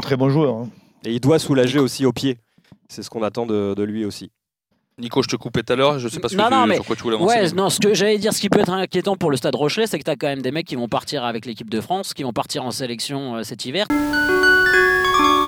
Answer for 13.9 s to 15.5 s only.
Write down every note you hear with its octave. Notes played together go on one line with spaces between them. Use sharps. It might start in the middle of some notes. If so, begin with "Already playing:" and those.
Already playing: D4
F#6
F#4
F#6
A6
F#4 G#6
C#6
D6
D4
C#6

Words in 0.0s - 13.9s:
très bon joueur. hein. Et il doit soulager aussi au pied. C'est ce qu'on attend de, lui aussi. Nico, je te coupais tout à l'heure. Je sais pas ce que Non, tu- non, mais- sur quoi tu voulais avancer. Ouais, non, ce que j'allais dire, ce qui peut être inquiétant pour le Stade Rochelet, c'est que tu as quand même des mecs qui vont partir avec l'équipe de France, qui vont partir en sélection euh, cet hiver.